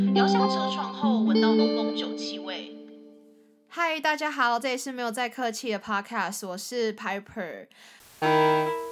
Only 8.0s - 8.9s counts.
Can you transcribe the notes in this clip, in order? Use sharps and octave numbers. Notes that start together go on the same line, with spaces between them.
D#3 E4 A#4